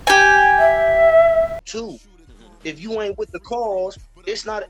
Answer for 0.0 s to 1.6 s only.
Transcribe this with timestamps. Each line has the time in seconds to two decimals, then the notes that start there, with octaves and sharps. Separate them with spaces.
0.07 G4 G#5
0.59 E5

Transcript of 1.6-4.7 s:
too. If you ain't with the cause, it's not.